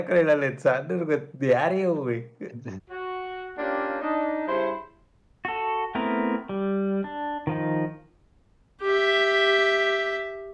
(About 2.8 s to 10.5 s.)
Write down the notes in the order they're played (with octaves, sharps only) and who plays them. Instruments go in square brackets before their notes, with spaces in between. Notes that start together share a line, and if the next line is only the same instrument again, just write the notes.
[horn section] F#4
A#3 C#4 D4 F4 G4
D4 D#4
G2 C#3 E4 C5
[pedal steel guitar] F#4 A4
A3 B3 C4 E4 A#4
G3
D4
D#3 F3 D#4
[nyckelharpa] G4 E5